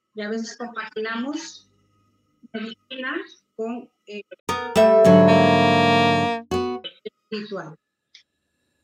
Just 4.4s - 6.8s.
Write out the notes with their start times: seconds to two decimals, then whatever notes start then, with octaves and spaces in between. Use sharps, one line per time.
4.49 B3 A#4
4.76 G3 A3 E5
5.04 G#2 D3 F#3
5.28 A#3
6.51 B3 F#4